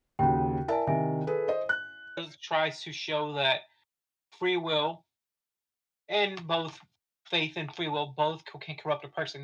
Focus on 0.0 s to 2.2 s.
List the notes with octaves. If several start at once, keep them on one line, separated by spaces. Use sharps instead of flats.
D#2 C#3 F#4 G5
E4 A#4 D5 E5 G#5 A5
C3 D#3 E5 G#5
G#4 A4 B4
C5 D#5
F#6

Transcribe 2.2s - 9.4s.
does tries to show that free will and both faith and free will both can corrupt a person.